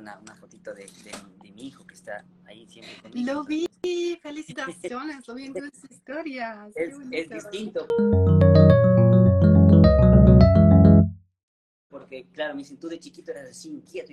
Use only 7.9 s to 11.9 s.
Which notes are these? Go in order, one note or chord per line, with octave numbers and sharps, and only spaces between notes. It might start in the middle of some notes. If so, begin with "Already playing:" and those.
Already playing: A#4
G#3
F#2
D#3 F#3
F#2 C#5
D#3 F#3 D#5
A#2 C#5
F#3
A#2
F#3
F#2
E3 G#3
F#2
E3 G#3
C#2 D#5
B2 F#3
C#2
B2 F#3
F#2 E5
E3 G#3
F#2
E3 G#3